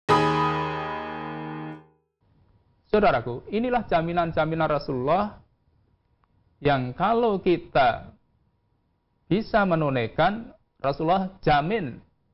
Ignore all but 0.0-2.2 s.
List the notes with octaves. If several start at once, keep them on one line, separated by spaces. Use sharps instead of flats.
D#2 D#3 G#4 B5 D#6